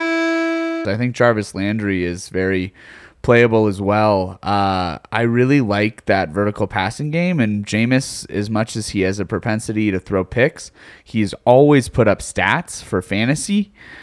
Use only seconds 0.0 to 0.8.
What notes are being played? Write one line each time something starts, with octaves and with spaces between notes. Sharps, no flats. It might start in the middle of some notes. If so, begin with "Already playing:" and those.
Already playing: E4